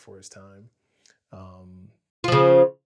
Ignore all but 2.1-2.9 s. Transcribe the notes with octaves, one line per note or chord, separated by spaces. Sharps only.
C#3 F3 F4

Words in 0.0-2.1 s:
for his time. Um,